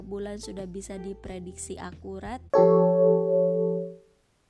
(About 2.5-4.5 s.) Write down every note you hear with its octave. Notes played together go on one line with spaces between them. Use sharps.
F3 G4 A4 C#5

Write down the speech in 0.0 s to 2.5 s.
bulan sudah bisa diprediksi akurat